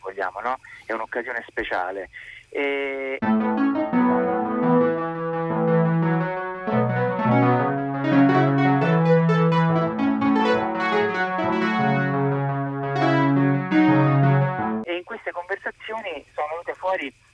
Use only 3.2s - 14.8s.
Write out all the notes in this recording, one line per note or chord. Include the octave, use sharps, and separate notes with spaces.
A2 A3
A2 B3
A2 C#4
A2 D#4
F#3 B3
A2
A2
A2
E3
E3
E3
E3
E3
A2
E3
E3
F#3
F#3
F#3
F#3
A3
B2 B3
F#3
B3
F#3
A3
B2
C#4
F#3 B3
C#3
C#3
C#3
D#4
F#3 C#4
C#3 F#4
E4
C#3
F#4
F#3
E3 A4
E3
B4
E3
A4
E3
E3 B4
A2
E4
A2
C#4
A2
A2 C#4
A4
F#3
B4
A2
F#3
F#4
F#3 G#4
F#3
F#4
F#3
E4
A2
E4
F#3 F#4
C#3
F#3
C#3
C#3
C#3
C#3
C#3
F#4
C#3 E4
C#3
F#3
F#3
F#3 D#4
C#3
C#3
F#3
F#3
A2